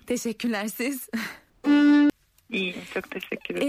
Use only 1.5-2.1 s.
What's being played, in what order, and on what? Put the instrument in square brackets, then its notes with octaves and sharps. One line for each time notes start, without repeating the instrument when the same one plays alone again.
[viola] D4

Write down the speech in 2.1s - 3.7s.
İyiyim çok teşekkür ederim.